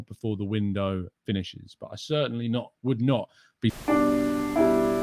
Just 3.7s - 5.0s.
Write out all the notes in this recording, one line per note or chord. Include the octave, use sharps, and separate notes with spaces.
B2 G3 D4
B2 G3 E4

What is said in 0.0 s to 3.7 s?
before the window finishes. But I certainly not would not be